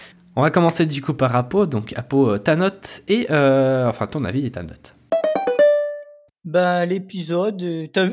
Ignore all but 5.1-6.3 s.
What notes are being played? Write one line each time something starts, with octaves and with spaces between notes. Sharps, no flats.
E5
D#5
G5
B4
D5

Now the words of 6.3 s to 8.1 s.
Ben, l'épisode est,